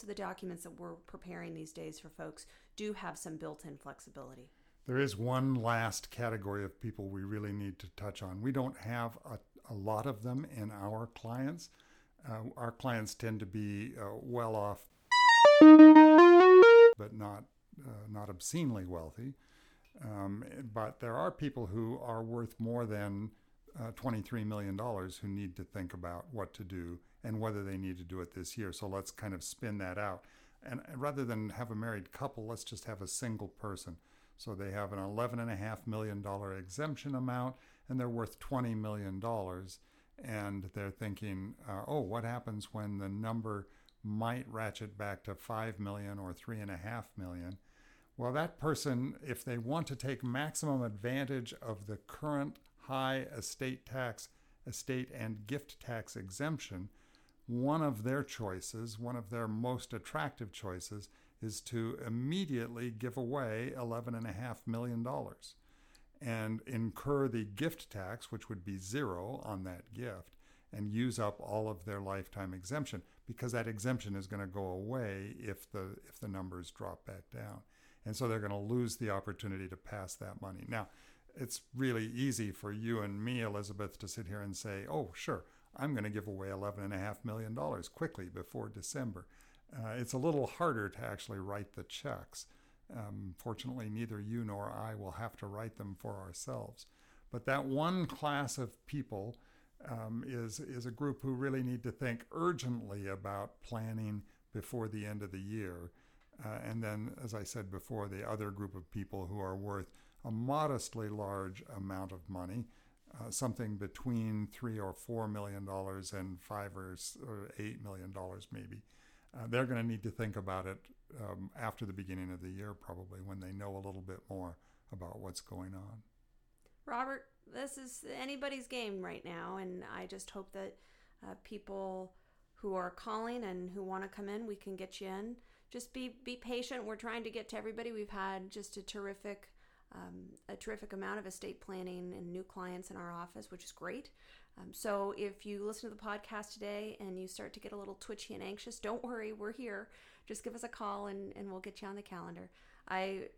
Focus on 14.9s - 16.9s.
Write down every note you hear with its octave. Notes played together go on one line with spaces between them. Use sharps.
B5
A#5
D5
D#4
D#4
D#4
F4
F#4
A#4